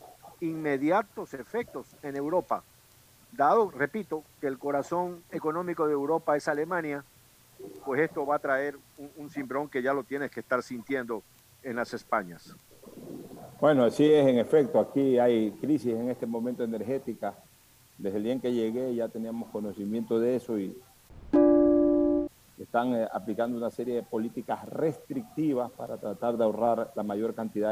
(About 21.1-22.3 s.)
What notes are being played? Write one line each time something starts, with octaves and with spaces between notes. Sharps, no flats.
D4 F4 D5